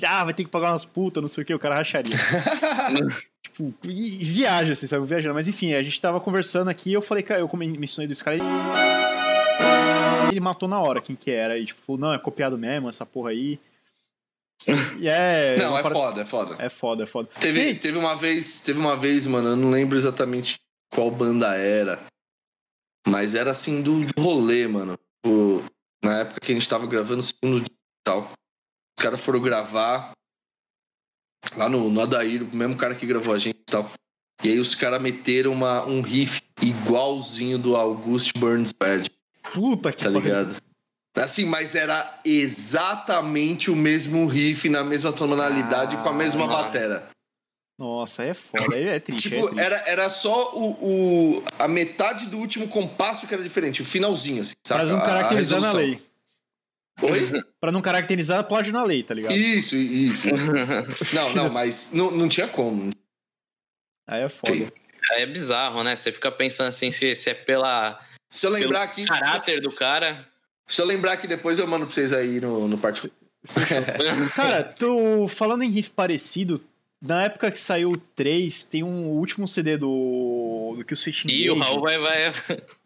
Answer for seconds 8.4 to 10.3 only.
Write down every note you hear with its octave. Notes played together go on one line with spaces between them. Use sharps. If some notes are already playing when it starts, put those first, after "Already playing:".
Already playing: F#3 C#4 E4
D#5 F#5
D#5 F#5
E3 B3 D#4 D#5 F#5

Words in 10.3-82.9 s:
ele matou na hora quem que era. E tipo, falou, não, é copiado mesmo, essa porra aí. E é. não, é foda, é foda. É foda, é foda. Teve, Ei, teve uma vez, teve uma vez, mano, eu não lembro exatamente qual banda era. Mas era assim do, do rolê, mano. O- na época que a gente tava gravando o segundo dia e tal. Os caras foram gravar lá no, no Adair, o mesmo cara que gravou a gente e tal. E aí os caras meteram uma, um riff igualzinho do August Burns Bad, Puta que tá pariu. ligado? Assim, mas era exatamente o mesmo riff, na mesma tonalidade, com a mesma Ah. batera. Nossa, é foda. É, é triste. é Tipo, triste. era, era só o, o- a metade do último compasso que era diferente, o finalzinho, assim, sabe? Pra não A- a na resolução. lei. Oi? Pra não caracterizar plágio na lei, tá ligado? Isso, isso. Não, não, mas não, não tinha como. Aí é foda. é bizarro, né? Você fica pensando assim, se, se é pela Se eu lembrar aqui. caráter do cara. Se eu lembrar aqui depois, eu mando pra vocês aí no, no particular. Cara, tu falando em riff parecido, na época que saiu o 3, tem um último CD do, do que o Switch E o Raul vai, vai.